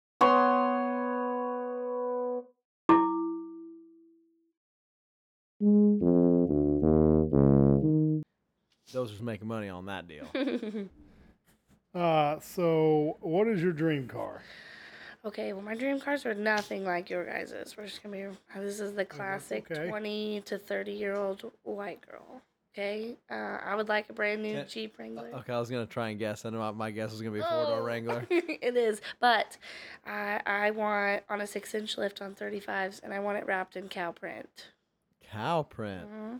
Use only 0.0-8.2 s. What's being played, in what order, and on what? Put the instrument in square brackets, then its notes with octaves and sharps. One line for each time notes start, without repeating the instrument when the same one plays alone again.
[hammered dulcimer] B3 C#5 C6
[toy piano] E4 D6
[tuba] G#3
F2
D2
D#2
C#2
D#3